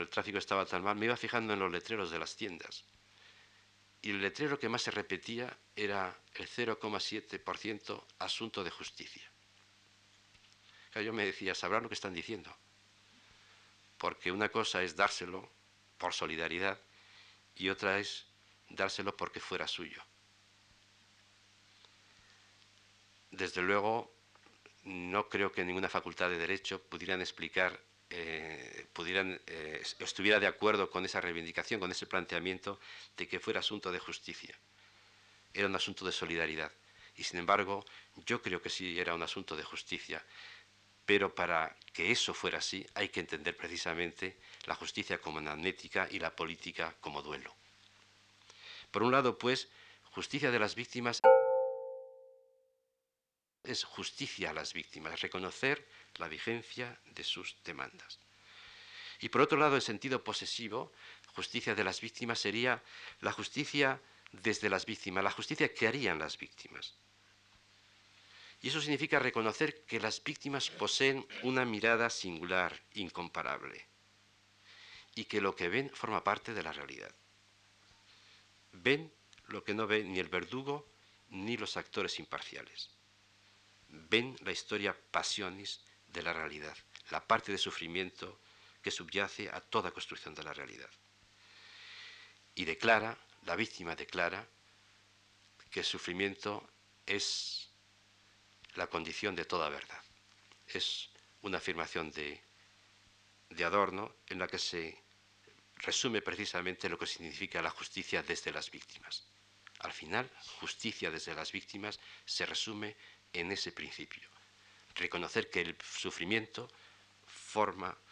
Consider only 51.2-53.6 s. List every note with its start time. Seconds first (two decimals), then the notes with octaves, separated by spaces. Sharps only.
51.24 A#4 C5 G5 A5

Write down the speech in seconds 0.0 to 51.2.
el tráfico estaba tan mal, me iba fijando en los letreros de las tiendas. Y el letrero que más se repetía era el 0,7% asunto de justicia. Yo me decía, sabrán lo que están diciendo. Porque una cosa es dárselo por solidaridad y otra es dárselo porque fuera suyo. Desde luego, no creo que ninguna facultad de derecho pudieran explicar, eh, pudieran, eh, estuviera de acuerdo con esa reivindicación, con ese planteamiento de que fuera asunto de justicia. Era un asunto de solidaridad. Y sin embargo, yo creo que sí era un asunto de justicia. Pero para que eso fuera así, hay que entender precisamente la justicia como magnética y la política como duelo. Por un lado, pues, justicia de las víctimas